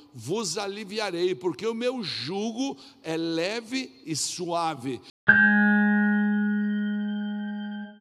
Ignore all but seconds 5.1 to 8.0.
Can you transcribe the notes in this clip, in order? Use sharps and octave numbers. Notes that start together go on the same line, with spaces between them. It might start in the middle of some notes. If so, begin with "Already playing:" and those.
G#3 G6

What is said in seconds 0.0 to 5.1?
vos aliviarei, porque o meu jugo é leve e suave.